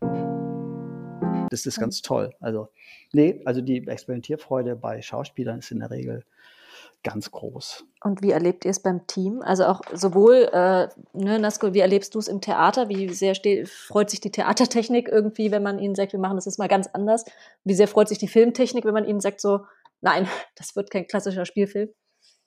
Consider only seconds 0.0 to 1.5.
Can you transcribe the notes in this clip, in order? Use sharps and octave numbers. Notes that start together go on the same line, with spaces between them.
C#3 F3 A#3
F3 G#3 C4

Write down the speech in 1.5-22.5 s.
Das ist ganz toll. Also, nee, also die Experimentierfreude bei Schauspielern ist in der Regel ganz groß. Und wie erlebt ihr es beim Team? Also auch sowohl, äh, ne, Nasko, wie erlebst du es im Theater? Wie sehr steht, freut sich die Theatertechnik irgendwie, wenn man ihnen sagt, wir machen das jetzt mal ganz anders? Wie sehr freut sich die Filmtechnik, wenn man ihnen sagt, so, nein, das wird kein klassischer Spielfilm?